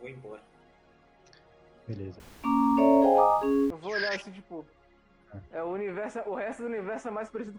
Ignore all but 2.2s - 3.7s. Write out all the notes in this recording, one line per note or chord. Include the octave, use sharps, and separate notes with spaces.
A#3 C#4 A#5 D6
C#4 A4 C#5 D5 E5 A#5
G#4 C5 D#5 F5 G5 G#5
D#5 G#5 A#5 D6 D#6
C#4 G#4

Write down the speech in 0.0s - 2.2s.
vou embora. Beleza.